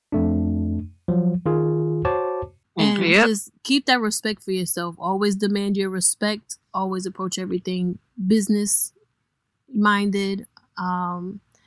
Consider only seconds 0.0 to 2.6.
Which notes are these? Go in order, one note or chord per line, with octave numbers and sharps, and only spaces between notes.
F2 A3 D4
F3 F#3
D#3 F4 G#4
F#4 C5 C#5 A5 D6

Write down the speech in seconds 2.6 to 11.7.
and Yep. just keep that respect for yourself. Always demand your respect. Always approach everything business minded. Um,